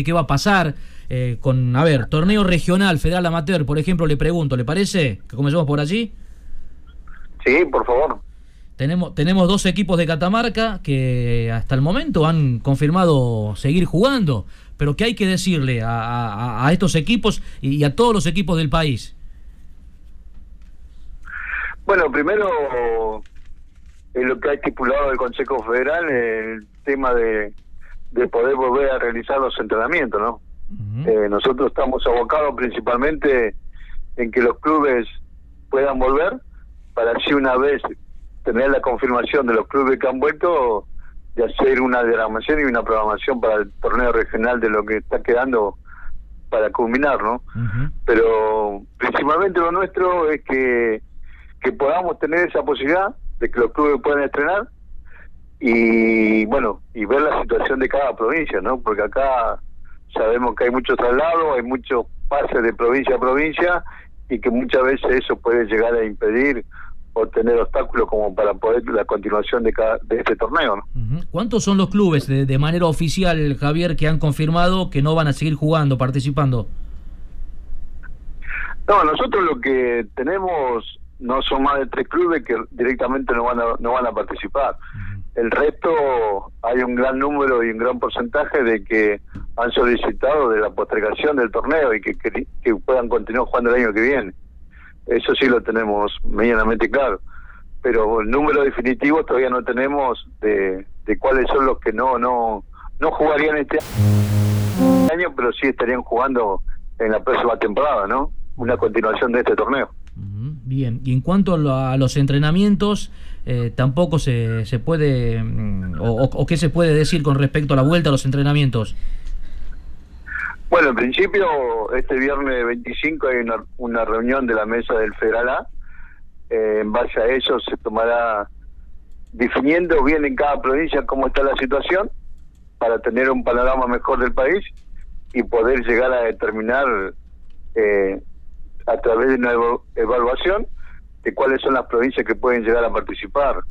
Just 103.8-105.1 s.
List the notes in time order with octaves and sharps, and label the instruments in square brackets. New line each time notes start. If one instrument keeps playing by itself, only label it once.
[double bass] G#2
G#2
F#3 C4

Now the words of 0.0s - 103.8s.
qué va a pasar eh, con, a ver, torneo regional, federal amateur, por ejemplo, le pregunto, ¿le parece que comencemos por allí? Sí, por favor. Tenemos, tenemos dos equipos de Catamarca que hasta el momento han confirmado seguir jugando, pero ¿qué hay que decirle a, estos equipos y a todos los equipos del país? Bueno, primero, en lo que ha estipulado el Consejo Federal, el tema de, de poder volver a realizar los entrenamientos, ¿no? Eh, nosotros estamos abocados principalmente en que los clubes puedan volver para así una vez tener la confirmación de los clubes que han vuelto de hacer una diagramación y una programación para el torneo regional de lo que está quedando para culminar, ¿no? Pero principalmente lo nuestro es que, que podamos tener esa posibilidad de que los clubes puedan estrenar y bueno, y ver la situación de cada provincia, ¿no? Porque acá sabemos que hay muchos traslados, hay muchos pases de provincia a provincia y que muchas veces eso puede llegar a impedir o tener obstáculos como para poder la continuación de, cada, de este torneo. ¿no? ¿Cuántos son los clubes de, de, manera oficial, Javier, que han confirmado que no van a seguir jugando, participando? No, nosotros lo que tenemos no son más de tres clubes que directamente no van a, no van a participar. El resto hay un gran número y un gran porcentaje de que han solicitado de la postergación del torneo y que, que puedan continuar jugando el año que viene. Eso sí lo tenemos medianamente claro. Pero el número definitivo todavía no tenemos de, de cuáles son los que no, no, no jugarían este